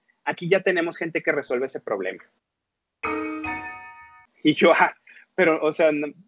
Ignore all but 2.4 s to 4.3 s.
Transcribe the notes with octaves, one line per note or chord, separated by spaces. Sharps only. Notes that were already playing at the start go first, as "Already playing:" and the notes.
D#4 A4 A#4 D#6 C#7 D#7
F#5 A#5 A6 C#7 D#7